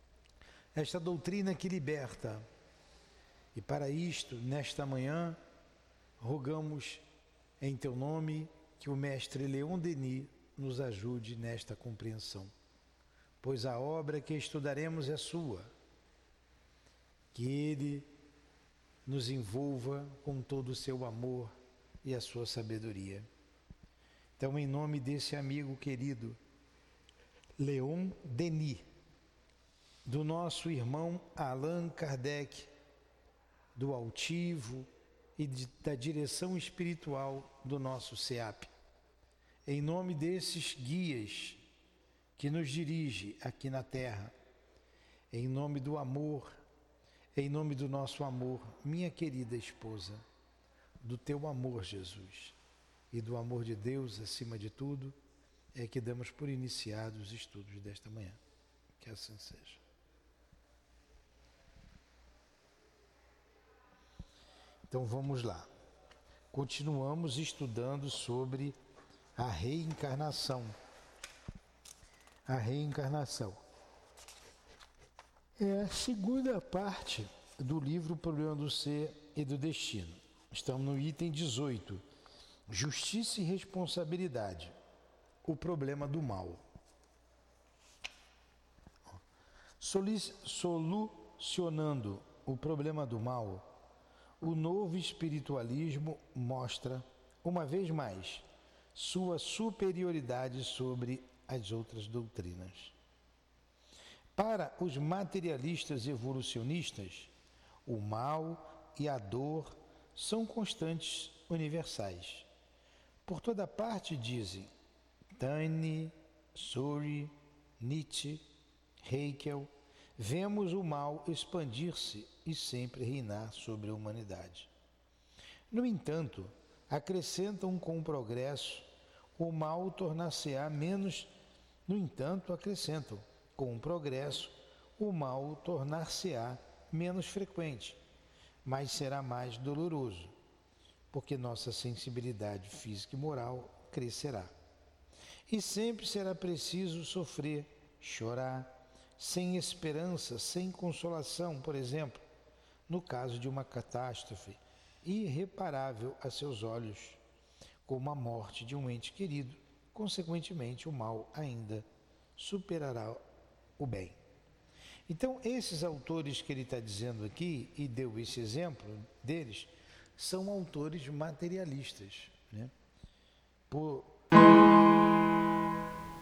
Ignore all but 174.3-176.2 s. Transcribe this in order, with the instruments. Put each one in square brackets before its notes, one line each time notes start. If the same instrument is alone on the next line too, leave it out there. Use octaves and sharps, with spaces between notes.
[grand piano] E3 G#3 C6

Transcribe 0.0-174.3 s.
esta doutrina que liberta. E para isto, nesta manhã, rogamos em teu nome que o mestre Leon Denis nos ajude nesta compreensão, pois a obra que estudaremos é sua. Que ele nos envolva com todo o seu amor e a sua sabedoria. Então, em nome desse amigo querido, Leon Denis, do nosso irmão Allan Kardec, do altivo e de, da direção espiritual do nosso SEAP. Em nome desses guias que nos dirige aqui na terra, em nome do amor, em nome do nosso amor, minha querida esposa, do teu amor, Jesus e do amor de Deus acima de tudo, é que damos por iniciados os estudos desta manhã. Que assim seja. Então vamos lá. Continuamos estudando sobre a reencarnação. A reencarnação. É a segunda parte do livro Problema do Ser e do Destino. Estamos no item 18 Justiça e responsabilidade. O problema do mal. Solucionando o problema do mal, o novo espiritualismo mostra, uma vez mais, sua superioridade sobre as outras doutrinas. Para os materialistas evolucionistas, o mal e a dor são constantes universais. Por toda parte dizem Taine, Suri, Nietzsche, Heikel, vemos o mal expandir-se e sempre reinar sobre a humanidade. No entanto, acrescentam com o progresso, o mal tornar-se-á menos. No entanto, acrescentam, com o progresso, o mal tornar-se-á menos frequente, mas será mais doloroso porque nossa sensibilidade física e moral crescerá. E sempre será preciso sofrer, chorar, sem esperança, sem consolação, por exemplo, no caso de uma catástrofe irreparável a seus olhos, como a morte de um ente querido, consequentemente o mal ainda superará o bem. Então, esses autores que ele está dizendo aqui, e deu esse exemplo deles, são autores materialistas. Né? Por,